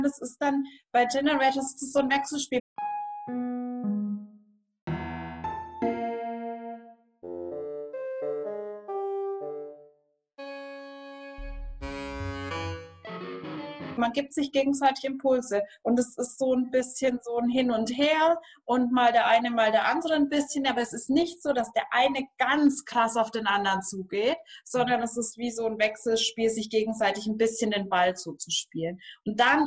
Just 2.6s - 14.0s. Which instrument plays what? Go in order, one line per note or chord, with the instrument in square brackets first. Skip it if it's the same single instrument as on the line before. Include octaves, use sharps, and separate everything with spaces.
[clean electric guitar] G#5
B3
G#3
[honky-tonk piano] E2
A5
A#3
[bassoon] F2
D3
C5
D3
G#3
G4
D3
[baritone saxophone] C#4
[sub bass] D#1
[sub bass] C2 [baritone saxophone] C#3
[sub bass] F#2
[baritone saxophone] E3
[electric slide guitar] F3 A4 E5
F#4 A#4
D#3 D#4 B4 C#5
D4
F2 D#3 C4 G#4 D#5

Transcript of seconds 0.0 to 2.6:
Das ist dann bei Generators ist es so ein Wechselspiel.